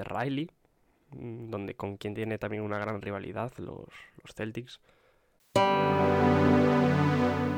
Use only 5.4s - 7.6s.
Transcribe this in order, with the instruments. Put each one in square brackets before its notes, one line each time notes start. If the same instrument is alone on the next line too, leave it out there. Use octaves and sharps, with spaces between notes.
[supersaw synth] F#2 D3 B3 [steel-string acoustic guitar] G3